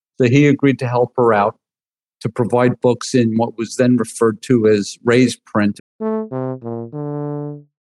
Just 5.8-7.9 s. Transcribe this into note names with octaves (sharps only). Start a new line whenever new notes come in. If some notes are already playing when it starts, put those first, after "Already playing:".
A3
C3
A#2
D3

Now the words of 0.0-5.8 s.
So he agreed to help her out to provide books in what was then referred to as raised print.